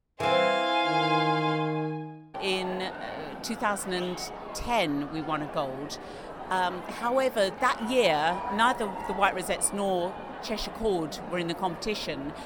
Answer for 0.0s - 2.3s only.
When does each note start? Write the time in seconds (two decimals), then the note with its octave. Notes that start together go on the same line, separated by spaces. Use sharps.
0.20 E3 C4 F5 G#5 C6
0.87 D#3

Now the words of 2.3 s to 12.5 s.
in uh, 2010, we won a gold. Um, however, that year, neither the White Rosettes nor Cheshire Chord were in the competition,